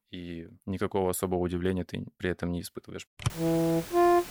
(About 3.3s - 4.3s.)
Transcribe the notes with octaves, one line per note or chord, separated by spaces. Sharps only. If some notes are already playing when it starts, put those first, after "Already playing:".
E3
F4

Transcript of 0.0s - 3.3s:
и никакого особого удивления ты при этом не испытываешь.